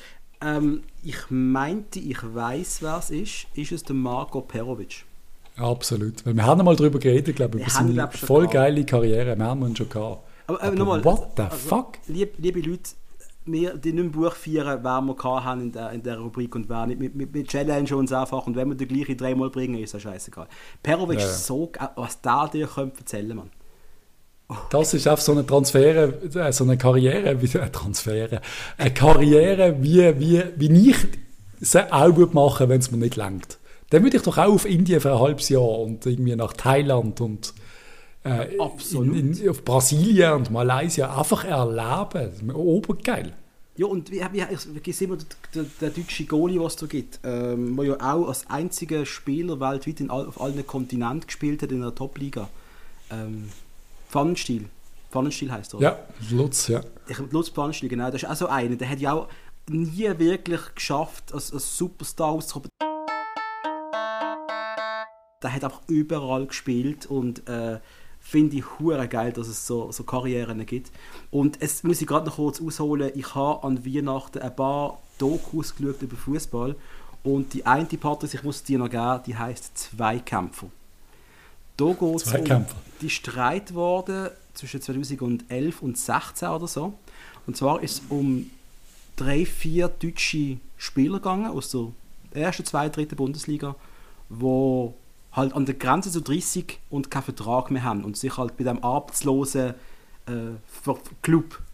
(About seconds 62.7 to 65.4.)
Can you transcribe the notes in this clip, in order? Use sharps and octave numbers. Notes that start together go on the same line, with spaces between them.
D#4
A4
A4
D#4
A3
D#4
A3
A3